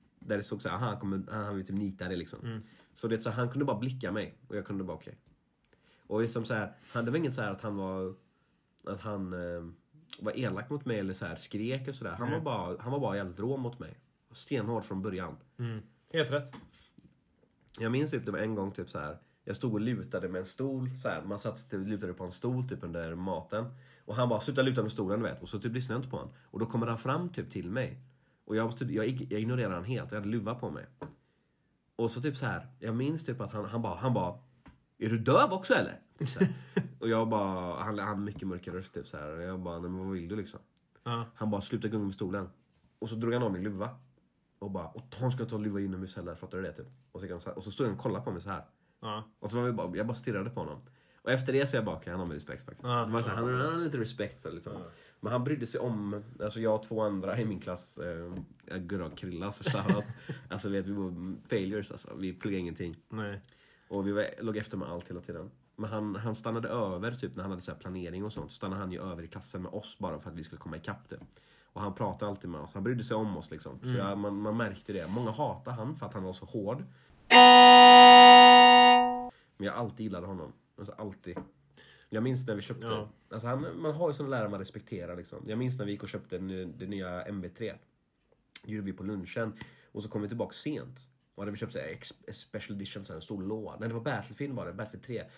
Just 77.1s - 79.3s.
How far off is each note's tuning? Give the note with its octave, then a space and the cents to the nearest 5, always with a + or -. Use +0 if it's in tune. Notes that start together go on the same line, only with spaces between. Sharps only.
B3 +0 A#5 +0